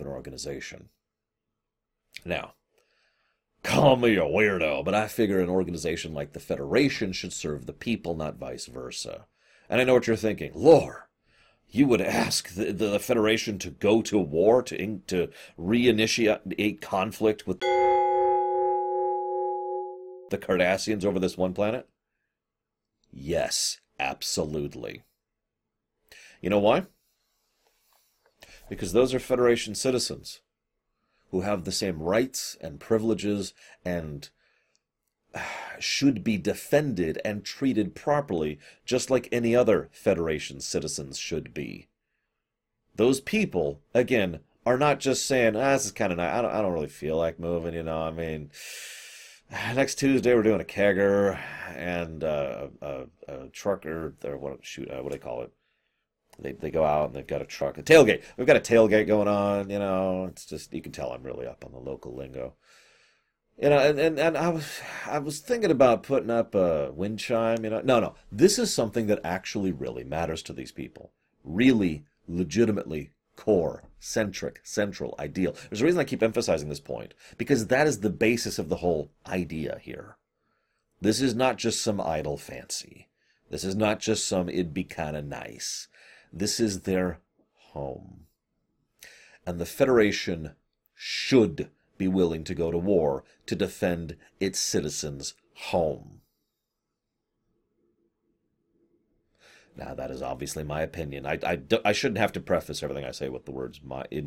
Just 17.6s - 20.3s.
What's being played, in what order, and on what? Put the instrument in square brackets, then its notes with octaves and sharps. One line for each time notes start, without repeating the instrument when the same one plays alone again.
[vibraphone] F#4 B4 C5 G#5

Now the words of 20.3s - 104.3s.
the Cardassians over this one planet? Yes, absolutely. You know why? Because those are Federation citizens who have the same rights and privileges and should be defended and treated properly, just like any other Federation citizens should be. Those people, again, are not just saying, ah, this is kind of nice. I don't, I don't really feel like moving, you know. I mean, next Tuesday we're doing a kegger and uh, a, a trucker, or what, shoot, uh, what do they call it? They, they go out and they've got a truck, a tailgate. We've got a tailgate going on, you know. It's just, you can tell I'm really up on the local lingo. You know, and, and, and I was I was thinking about putting up a wind chime, you know. No, no. This is something that actually really matters to these people. Really, legitimately core, centric, central, ideal. There's a reason I keep emphasizing this point, because that is the basis of the whole idea here. This is not just some idle fancy. This is not just some it'd be kind of nice. This is their home. And the Federation should be willing to go to war to defend its citizens' home. Now, that is obviously my opinion. I, I, I shouldn't have to preface everything I say with the words my, in